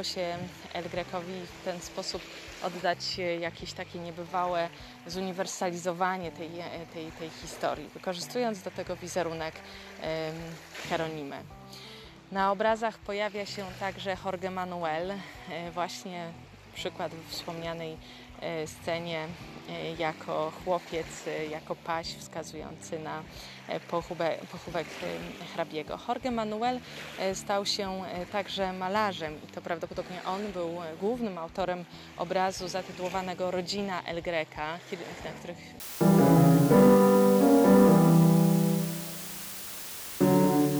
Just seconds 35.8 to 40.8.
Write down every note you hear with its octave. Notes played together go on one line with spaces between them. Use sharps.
E3 G3
C#3 E3
C#3
D3
G3 B3
A#3 C#4
G3 B3
E3 G3
D3 F#3
D3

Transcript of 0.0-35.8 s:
się El Grekowi w ten sposób oddać jakieś takie niebywałe zuniwersalizowanie tej, tej, tej historii, wykorzystując do tego wizerunek Heronimy. Na obrazach pojawia się także Jorge Manuel, właśnie przykład w wspomnianej e, scenie e, jako chłopiec, e, jako paś wskazujący na pochówek, pochówek hrabiego. Jorge Manuel stał się także malarzem i to prawdopodobnie on był głównym autorem obrazu zatytułowanego Rodzina El Greca, na, których,